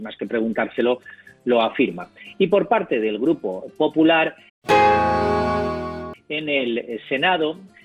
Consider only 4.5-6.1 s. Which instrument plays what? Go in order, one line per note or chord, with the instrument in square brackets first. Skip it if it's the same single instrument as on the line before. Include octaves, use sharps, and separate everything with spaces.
[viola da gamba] E2 G#3 F#4 [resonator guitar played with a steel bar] A2 G#4 C5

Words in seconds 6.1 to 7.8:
en el Senado,